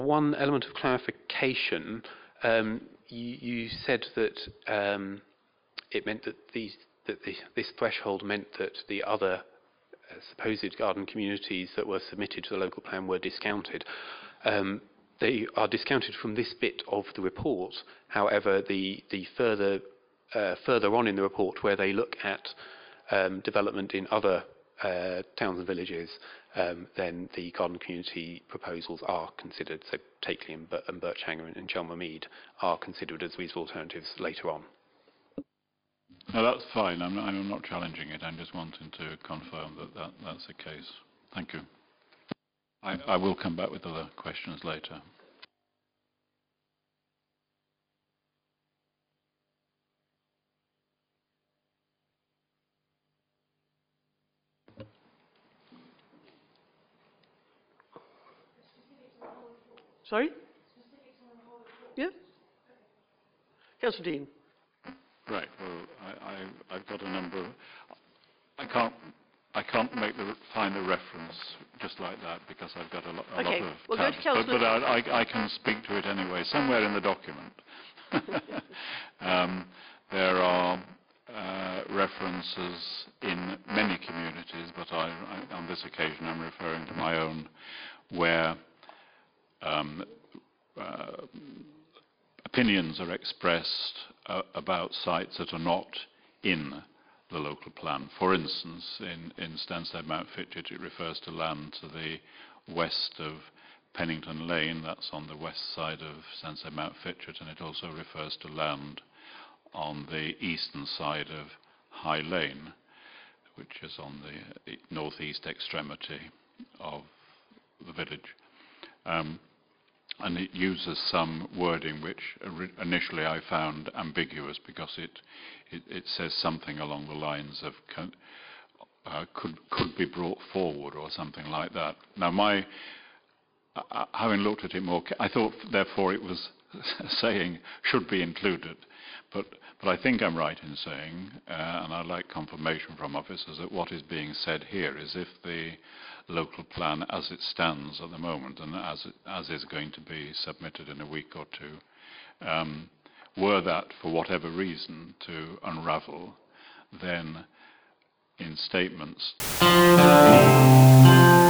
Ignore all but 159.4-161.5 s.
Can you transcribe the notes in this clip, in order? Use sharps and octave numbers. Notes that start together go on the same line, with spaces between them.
F3
D3
A2
C3
F3